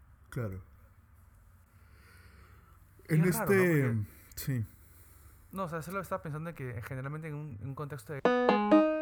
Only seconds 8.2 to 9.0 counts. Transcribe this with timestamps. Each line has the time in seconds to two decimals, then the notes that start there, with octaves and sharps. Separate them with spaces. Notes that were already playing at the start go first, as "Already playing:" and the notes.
8.25 B3
8.49 G#3
8.71 D#4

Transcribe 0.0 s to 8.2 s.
Claro. Y En es raro, este. ¿no? Sí. No, o sea, solo estaba pensando en que generalmente en un, en un contexto de